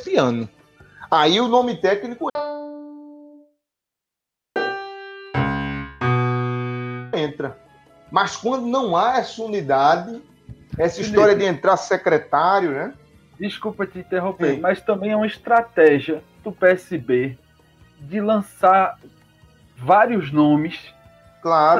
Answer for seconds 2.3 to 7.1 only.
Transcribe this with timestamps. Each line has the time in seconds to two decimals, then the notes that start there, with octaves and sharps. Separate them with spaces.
2.35 D4
4.56 G4
5.34 C#2
6.01 B2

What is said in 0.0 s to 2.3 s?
piano. Aí o nome técnico